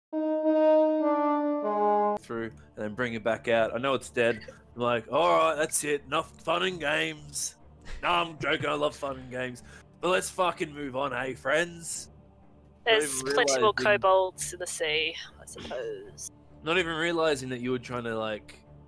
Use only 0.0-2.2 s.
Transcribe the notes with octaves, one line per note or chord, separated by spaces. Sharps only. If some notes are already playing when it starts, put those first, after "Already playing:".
D#4
D#4
D4
G#3